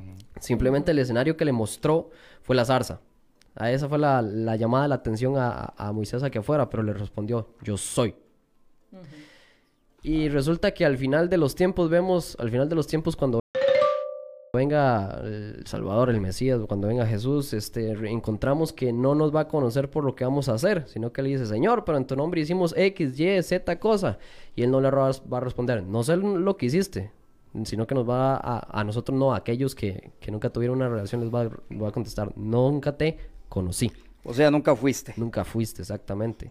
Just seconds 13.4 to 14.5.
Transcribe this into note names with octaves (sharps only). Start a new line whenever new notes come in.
C5
C#5
C5
D5
D6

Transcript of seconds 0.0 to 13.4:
Simplemente el escenario que le mostró fue la zarza. A esa fue la, llamada de la atención a, Moisés a que fuera, pero le respondió, yo soy. Y resulta que al final de los tiempos vemos, al final de los tiempos cuando